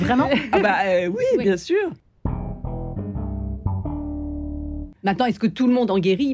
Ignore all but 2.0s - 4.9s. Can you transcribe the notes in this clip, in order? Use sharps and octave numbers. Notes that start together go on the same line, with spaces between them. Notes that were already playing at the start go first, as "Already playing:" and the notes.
D#1 B1 E2 C3
E1 E3
G2 F3 G#3
C2 G2 A3
F#2
D1 D4